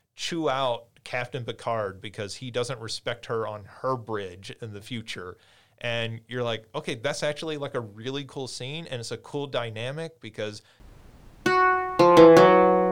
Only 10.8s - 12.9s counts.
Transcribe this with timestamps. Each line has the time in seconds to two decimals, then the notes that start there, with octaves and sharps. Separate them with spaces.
11.46 F#4
11.99 F3
12.17 E3
12.37 F#3